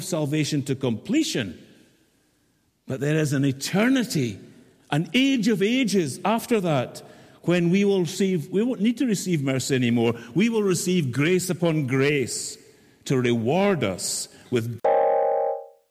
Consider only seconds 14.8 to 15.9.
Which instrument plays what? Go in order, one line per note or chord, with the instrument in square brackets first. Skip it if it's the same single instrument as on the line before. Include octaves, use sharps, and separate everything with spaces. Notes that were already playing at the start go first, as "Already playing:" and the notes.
[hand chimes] A#4 C5 C#5 D#5 G5 G#5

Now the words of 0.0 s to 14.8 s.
salvation to completion. But there is an eternity, an age of ages after that, when we will receive, we won't need to receive mercy anymore. We will receive grace upon grace to reward us with